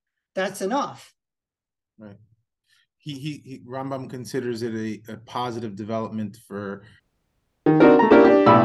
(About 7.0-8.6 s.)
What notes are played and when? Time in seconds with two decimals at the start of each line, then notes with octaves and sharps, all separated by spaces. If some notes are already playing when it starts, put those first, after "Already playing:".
7.66 D#3
7.80 C4 D4 D#4 F#4 A#4
7.99 A3 A#5
8.11 A#3 C#4 D4 E4 G4 A#4
8.24 D4 G4
8.46 B1 A2 D5 B5 E6